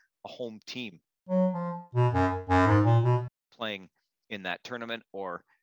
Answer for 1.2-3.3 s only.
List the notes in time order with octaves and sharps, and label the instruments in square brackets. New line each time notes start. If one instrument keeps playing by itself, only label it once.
[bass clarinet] F#3
F3
B2
F#2
F#2
G#2
A#2
B2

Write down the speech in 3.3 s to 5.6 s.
playing in that tournament or